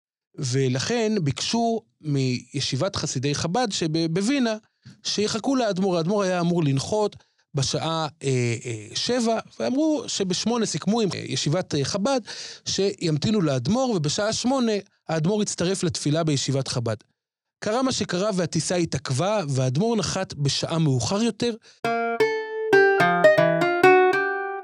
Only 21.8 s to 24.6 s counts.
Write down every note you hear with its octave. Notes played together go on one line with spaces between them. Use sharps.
A#3
A4
G4
F3
D#5
E3
F4
F#4
G4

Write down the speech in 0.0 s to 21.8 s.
ולכן ביקשו מישיבת חסידי חב"ד שבווינה, שיחכו לאדמו"ר. האדמו"ר היה אמור לנחות בשעה אה, אה, שבע, ואמרו שבשמונה סיכמו עם אה, ישיבת אה, חב"ד שימתינו לאדמו"ר, ובשעה שמונה האדמו"ר יצטרף לתפילה בישיבת חב"ד. קרה מה שקרה והטיסה התעכבה, והאדמו"ר נחת בשעה מאוחר יותר,